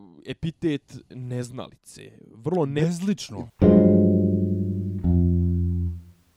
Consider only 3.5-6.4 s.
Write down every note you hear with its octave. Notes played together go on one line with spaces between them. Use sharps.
G2 F3 F#3 G#3
F2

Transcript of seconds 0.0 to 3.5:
epitet neznalice. Vrlo ne, Bezlično.